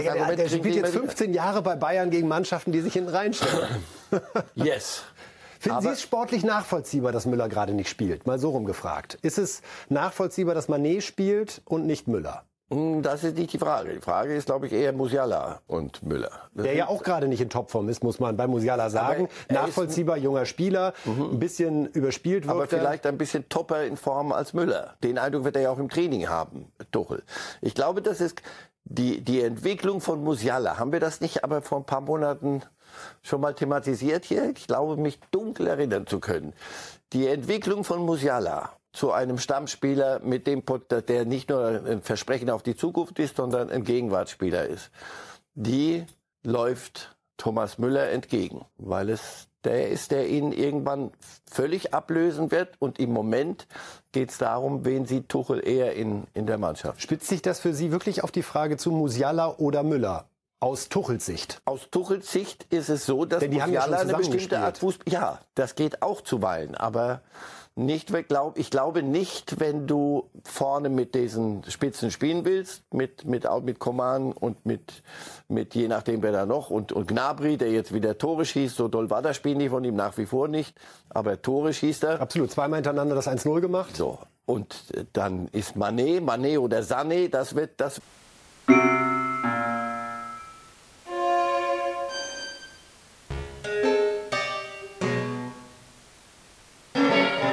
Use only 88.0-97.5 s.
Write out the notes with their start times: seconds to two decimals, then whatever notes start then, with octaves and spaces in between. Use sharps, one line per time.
88.68 C3 F#4 E6 C7 D7
89.44 A#2
91.09 F4 C#5
92.10 G6
93.31 C#2
93.64 G#3
93.83 C4 A4
94.32 G4 D5 D#5 C#7
95.01 B2 F#3 G#3
96.95 A3 C#4
97.09 F#3 A3 C#5
97.21 A#4
97.38 B2 G3